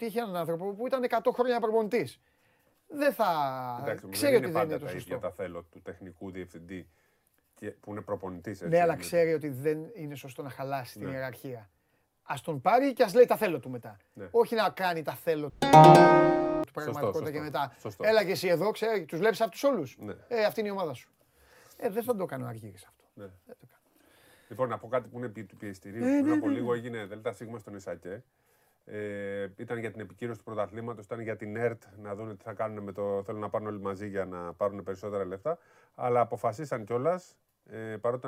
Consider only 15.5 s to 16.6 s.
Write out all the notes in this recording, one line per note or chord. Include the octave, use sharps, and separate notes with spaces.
C#4
D#3
F3
D#4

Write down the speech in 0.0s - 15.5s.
είχε έναν άνθρωπο που ήταν 100 χρόνια προπονητής. Δεν θα. Εντάξει, όμως ξέρει δεν ότι είναι δεν πάντα είναι το τα σωστό. ίδια τα θέλω του τεχνικού διευθυντή και, που είναι προπονητής. Ναι, αλλά ξέρει ότι δεν είναι σωστό να χαλάσει την Ναι. ιεραρχία. Α τον πάρει και ας λέει τα θέλω του μετά. Ναι. Όχι να κάνει τα θέλω